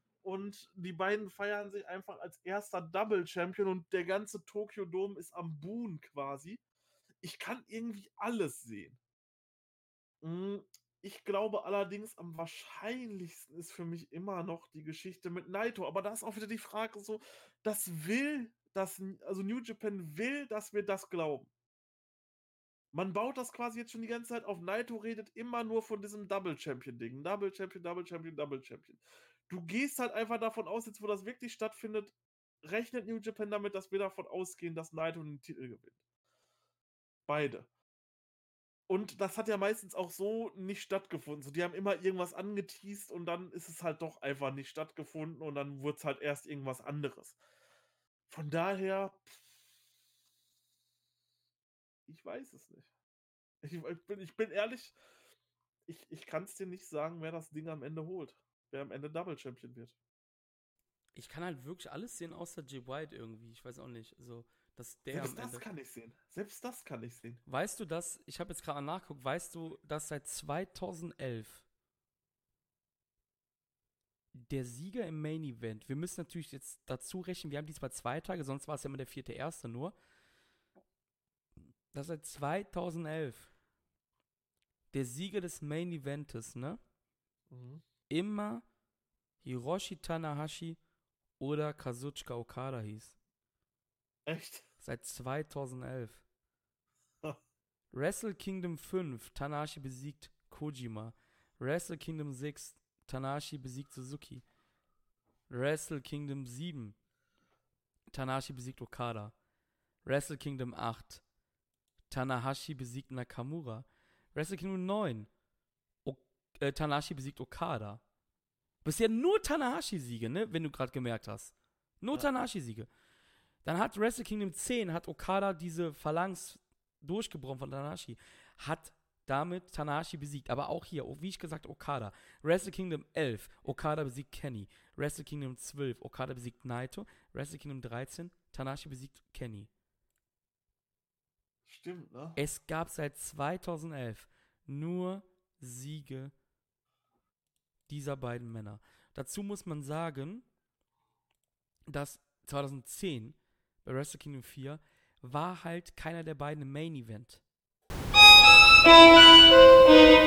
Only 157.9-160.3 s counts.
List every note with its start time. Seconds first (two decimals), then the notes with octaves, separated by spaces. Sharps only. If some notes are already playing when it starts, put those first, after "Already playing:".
158.14 G#5 D#6
158.46 E6
158.85 E4
159.17 F#6
159.50 C5
159.88 D#4 B4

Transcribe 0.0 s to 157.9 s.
Und die beiden feiern sich einfach als erster Double Champion und der ganze Tokyo Dome ist am Buhen quasi ich kann irgendwie alles sehen. Hm, ich glaube allerdings, am wahrscheinlichsten ist für mich immer noch die Geschichte mit Naito. Aber da ist auch wieder die Frage so, das will, das, also New Japan will, dass wir das glauben. Man baut das quasi jetzt schon die ganze Zeit auf. Naito redet immer nur von diesem Double Champion Ding. Double Champion, Double Champion, Double Champion. Du gehst halt einfach davon aus, jetzt wo das wirklich stattfindet, rechnet New Japan damit, dass wir davon ausgehen, dass Naito den Titel gewinnt. Beide. Und das hat ja meistens auch so nicht stattgefunden. So, die haben immer irgendwas angeteased und dann ist es halt doch einfach nicht stattgefunden und dann wurde es halt erst irgendwas anderes. Von daher, ich weiß es nicht. Ich, ich, bin, ich bin ehrlich, ich, ich kann es dir nicht sagen, wer das Ding am Ende holt. Wer am Ende Double Champion wird. Ich kann halt wirklich alles sehen, außer Jay White irgendwie. Ich weiß auch nicht. Also, dass der Selbst das kann ich sehen. Selbst das kann ich sehen. Weißt du dass, ich habe jetzt gerade nachgeguckt, weißt du, dass seit 2011 der Sieger im Main Event, wir müssen natürlich jetzt dazu rechnen, wir haben diesmal zwei Tage, sonst war es ja immer der vierte Erste nur, dass seit 2011 der Sieger des Main Eventes, ne, mhm. immer Hiroshi Tanahashi oder Kazuchika Okada hieß. Echt? Seit 2011. Wrestle Kingdom 5, Tanahashi besiegt Kojima. Wrestle Kingdom 6, Tanahashi besiegt Suzuki. Wrestle Kingdom 7, Tanahashi besiegt Okada. Wrestle Kingdom 8, Tanahashi besiegt Nakamura. Wrestle Kingdom 9, o äh, Tanahashi besiegt Okada. Bisher nur Tanahashi-Siege, ne? Wenn du gerade gemerkt hast. Nur ja. Tanahashi-Siege. Dann hat Wrestle Kingdom 10, hat Okada diese Phalanx durchgebrochen von Tanahashi, hat damit Tanahashi besiegt. Aber auch hier, wie ich gesagt, Okada. Wrestle Kingdom 11, Okada besiegt Kenny. Wrestle Kingdom 12, Okada besiegt Naito. Wrestle Kingdom 13, Tanahashi besiegt Kenny. Stimmt, ne? Es gab seit 2011 nur Siege dieser beiden Männer. Dazu muss man sagen, dass 2010 bei Wrestle Kingdom 4 war halt keiner der beiden im Main Event.